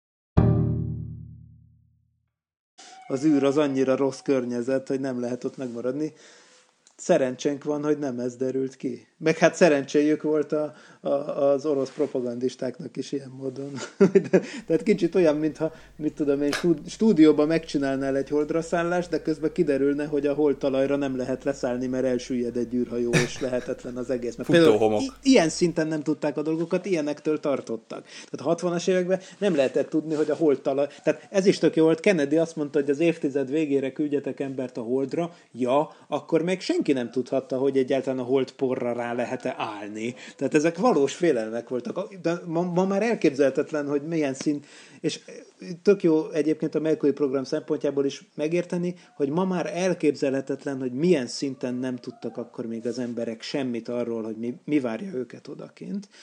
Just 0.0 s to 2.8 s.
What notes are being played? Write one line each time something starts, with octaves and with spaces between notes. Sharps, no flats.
E2 A#2 D#3 G3